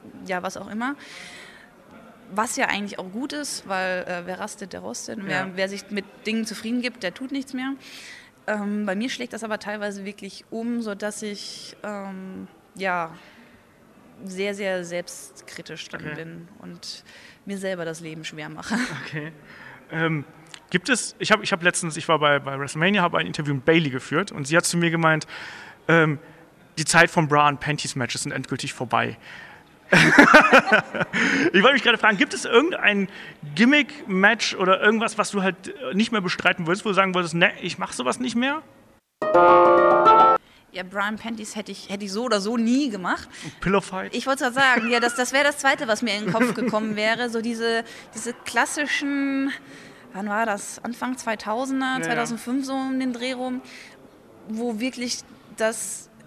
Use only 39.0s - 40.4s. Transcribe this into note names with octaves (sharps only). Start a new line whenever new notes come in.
D#5
F3
C#6
D5
D#5
G5
A4
G5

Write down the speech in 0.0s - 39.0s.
ja, was auch immer. Was ja eigentlich auch gut ist, weil äh, wer rastet, der rostet. Ja. wer, wer sich mit Dingen zufrieden gibt, der tut nichts mehr. Ähm, bei mir schlägt das aber teilweise wirklich um, sodass ich ähm, ja, sehr, sehr selbstkritisch dann Okay. bin und mir selber das Leben schwer mache. Okay. Ähm, gibt es, ich habe ich hab letztens, ich war bei, bei WrestleMania, habe ein Interview mit Bailey geführt und sie hat zu mir gemeint, ähm, die Zeit von Bra und Panties Matches sind endgültig vorbei. ich wollte mich gerade fragen, gibt es irgendein Gimmick-Match oder irgendwas, was du halt äh, nicht mehr bestreiten würdest, wo du sagen würdest, ne, ich mache sowas nicht mehr?